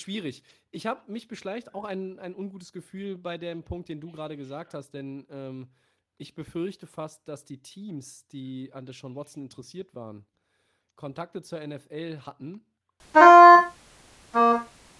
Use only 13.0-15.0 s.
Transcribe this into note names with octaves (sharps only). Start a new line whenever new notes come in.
D#4
F4
A#3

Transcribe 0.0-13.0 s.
schwierig. Ich habe mich beschleicht auch ein, ein ungutes Gefühl bei dem Punkt, den du gerade gesagt hast, denn ähm, ich befürchte fast, dass die Teams, die an Deshaun Watson interessiert waren, Kontakte zur NFL hatten